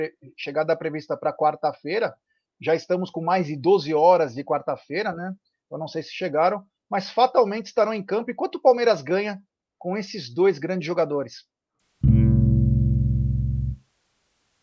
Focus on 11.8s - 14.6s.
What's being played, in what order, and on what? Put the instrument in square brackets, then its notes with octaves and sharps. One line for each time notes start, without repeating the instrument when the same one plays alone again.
[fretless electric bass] C2 A2